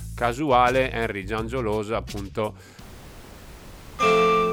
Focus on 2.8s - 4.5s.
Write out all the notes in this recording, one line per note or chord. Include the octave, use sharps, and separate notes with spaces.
F3 A3 C4 D6